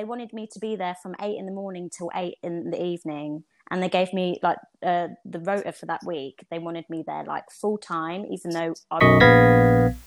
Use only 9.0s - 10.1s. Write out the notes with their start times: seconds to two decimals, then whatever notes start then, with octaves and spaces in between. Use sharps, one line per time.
9.01 B1 F#2 D#5 C#6 B6
9.20 A#1 B3 F5 G#6 A#6 B6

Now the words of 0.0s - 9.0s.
wanted me to be there from eight in the morning till eight in the evening, and they gave me like uh, the rota for that week. They wanted me there like full time, even though I